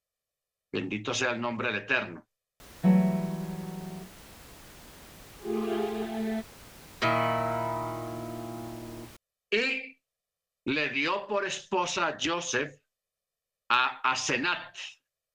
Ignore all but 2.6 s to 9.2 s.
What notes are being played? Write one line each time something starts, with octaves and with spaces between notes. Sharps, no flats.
E3 F#3 G3 A3
A3 F4 G4 G#4
A3
A#2 D#3 E4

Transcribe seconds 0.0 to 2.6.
Bendito sea el nombre del Eterno.